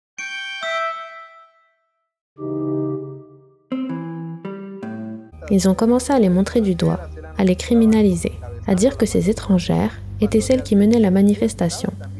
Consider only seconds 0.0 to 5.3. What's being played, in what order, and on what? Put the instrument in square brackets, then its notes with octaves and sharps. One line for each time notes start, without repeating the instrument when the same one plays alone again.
[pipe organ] G5 C#6 G6 [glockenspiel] D7
[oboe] E5 [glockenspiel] E6
[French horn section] D2 E3 D#4 [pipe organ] C#3 G4
[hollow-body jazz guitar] C4
E3
G3
A2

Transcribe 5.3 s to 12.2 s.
Ils ont commencé à les montrer du doigt, à les criminaliser, à dire que ces étrangères étaient celles qui menaient la manifestation,